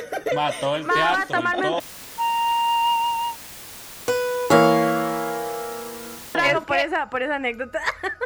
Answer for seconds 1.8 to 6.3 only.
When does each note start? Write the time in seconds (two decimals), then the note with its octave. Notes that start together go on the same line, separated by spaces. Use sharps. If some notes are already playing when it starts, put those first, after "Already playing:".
2.18 A#5
4.08 B4
4.50 E3 A#3 C#5 F5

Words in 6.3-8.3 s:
trago por esa, por esa anécdota.